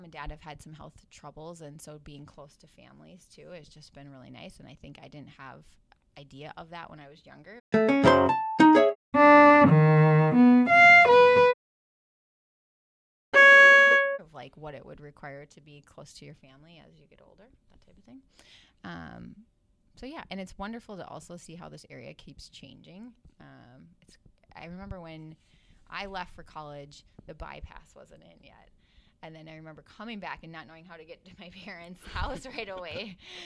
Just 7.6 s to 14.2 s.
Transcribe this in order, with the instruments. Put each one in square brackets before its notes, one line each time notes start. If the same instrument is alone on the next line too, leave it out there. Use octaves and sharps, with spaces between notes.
[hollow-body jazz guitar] A3
C#4
F#2 C#3 F#3 C5 C6
A5
D#4
G#4 C#5 E5
[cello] D4
D#3
B3
F5
B4
[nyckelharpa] C#5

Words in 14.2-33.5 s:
of like what it would require to be close to your family as you get older that type of thing um, so yeah and it's wonderful to also see how this area keeps changing um, it's i remember when i left for college the bypass wasn't in yet and then I remember coming back and not knowing how to get to my parents' house right away.